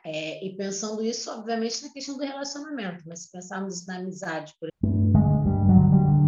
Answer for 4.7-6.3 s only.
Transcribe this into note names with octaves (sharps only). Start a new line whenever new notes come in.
G2 A3
D3 G#3
G2 G3
F#3
D3
G3
D3